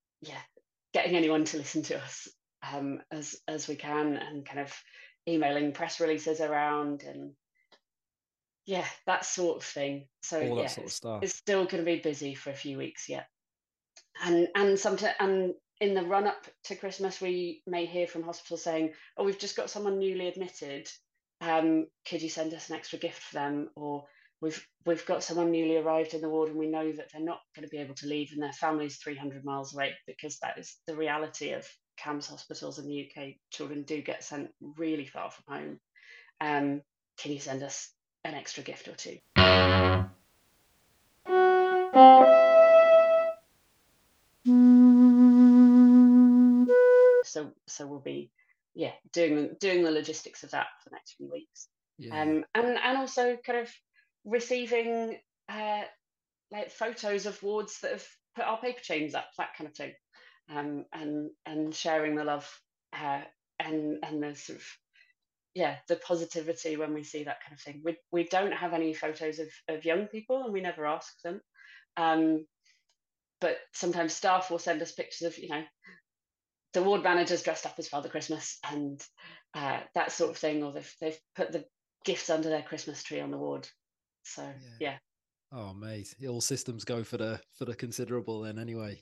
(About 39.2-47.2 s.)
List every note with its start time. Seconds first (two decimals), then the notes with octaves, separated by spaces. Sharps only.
39.38 F#2
41.29 F#4
41.95 C4
42.24 E5
44.46 B3
46.68 B4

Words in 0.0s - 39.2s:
yeah, getting anyone to listen to us um, as as we can, and kind of emailing press releases around and yeah, that sort of thing. So All yeah, sort of it's, stuff. it's still going to be busy for a few weeks yet, and and sometimes and in the run up to Christmas, we may hear from hospitals saying, "Oh, we've just got someone newly admitted. Um, could you send us an extra gift for them?" Or we've we've got someone newly arrived in the ward and we know that they're not going to be able to leave and their family's 300 miles away because that is the reality of CAMHS hospitals in the UK. Children do get sent really far from home. Um, can you send us an extra gift or two?